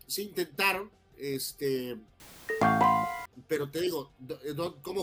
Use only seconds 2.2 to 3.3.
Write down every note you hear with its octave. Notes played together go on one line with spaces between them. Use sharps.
A4 A#6
A1 F5 F#5 C#6 G6
F#5 B5 C6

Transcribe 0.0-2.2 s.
sí intentaron, este,